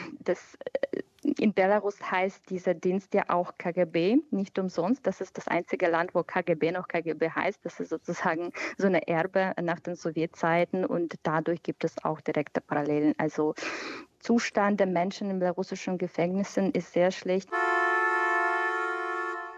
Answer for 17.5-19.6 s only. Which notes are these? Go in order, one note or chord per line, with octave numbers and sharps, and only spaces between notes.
F4 F#4 A4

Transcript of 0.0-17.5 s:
das äh, in Belarus heißt dieser Dienst ja auch KGB, nicht umsonst. Das ist das einzige Land, wo KGB noch KGB heißt. Das ist sozusagen so eine Erbe nach den Sowjetzeiten und dadurch gibt es auch direkte Parallelen. Also Zustand der Menschen in belarussischen Gefängnissen ist sehr schlecht.